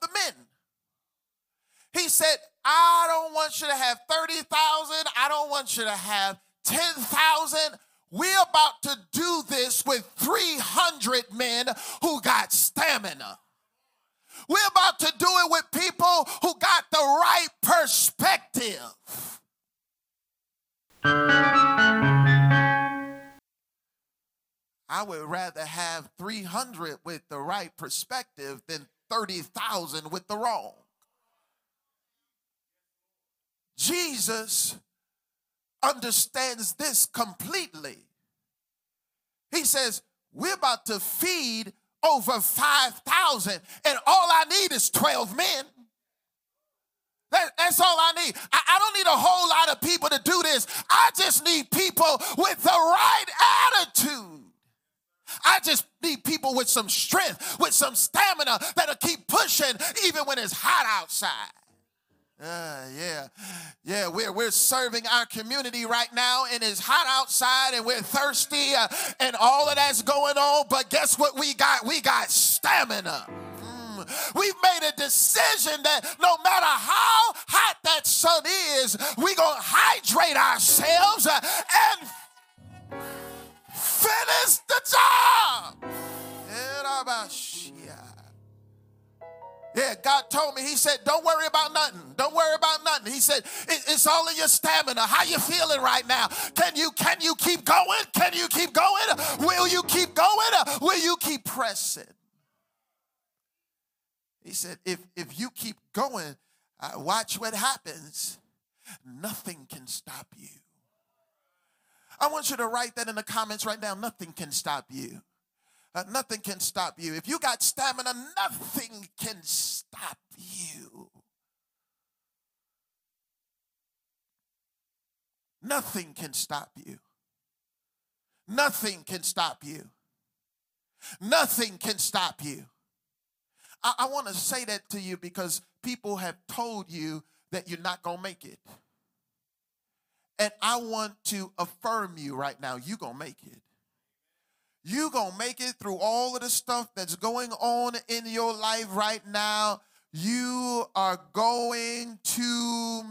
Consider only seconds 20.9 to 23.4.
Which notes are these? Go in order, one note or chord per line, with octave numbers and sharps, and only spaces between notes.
D3 G6
C#4 F#6
D6
C#4 E6
A3 F#6
C#3 G6
C#3 A6
C#4 G6